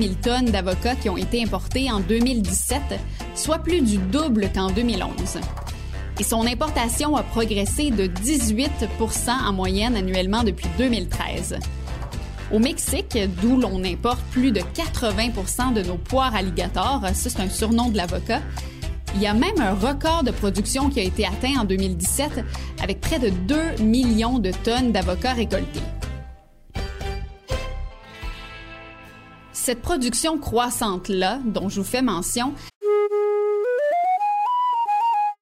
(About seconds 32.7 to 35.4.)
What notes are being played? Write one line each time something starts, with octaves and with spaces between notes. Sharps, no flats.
G#4
G#4
B4
D5
F5
F#5
G#5
B5
A#5
G#5
A#5
G#5